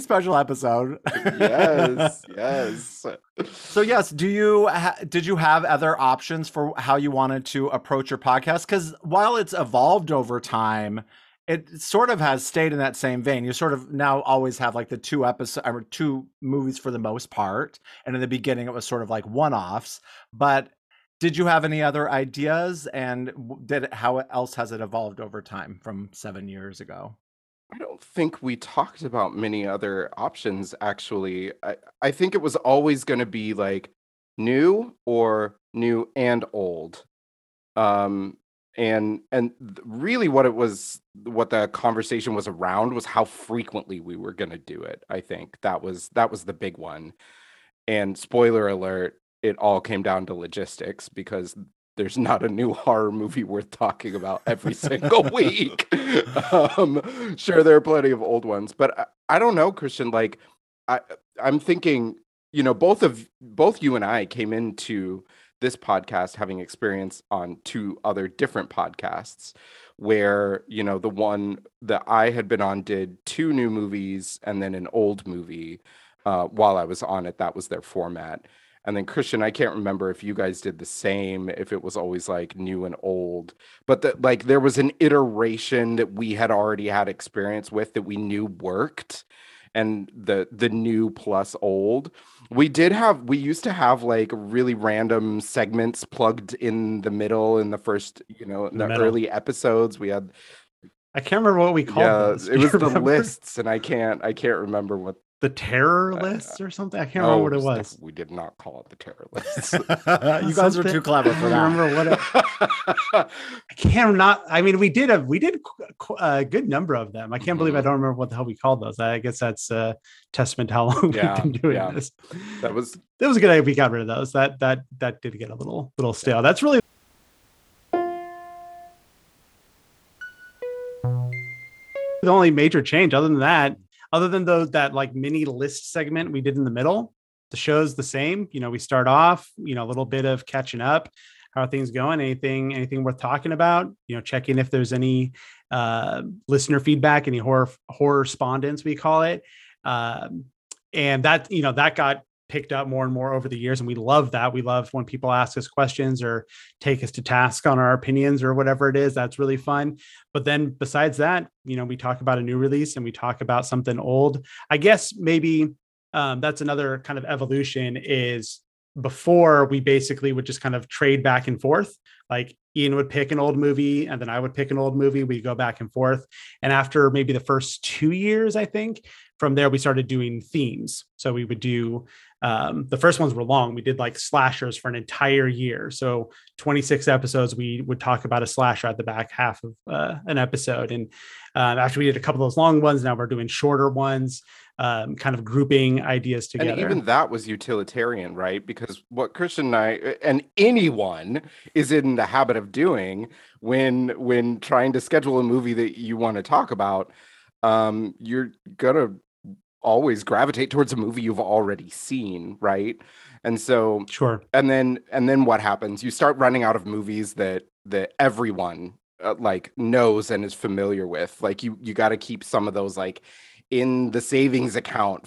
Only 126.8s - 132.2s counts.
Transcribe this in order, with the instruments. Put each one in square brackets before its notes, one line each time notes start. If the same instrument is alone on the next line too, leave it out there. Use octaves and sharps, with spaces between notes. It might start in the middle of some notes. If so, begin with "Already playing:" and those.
[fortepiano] F4
[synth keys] F#6
B4
B2
C7
C#5